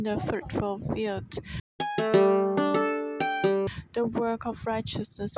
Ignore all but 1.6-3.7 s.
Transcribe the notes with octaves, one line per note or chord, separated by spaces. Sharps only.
G#5
A3
G3
D4
A4
G5
G3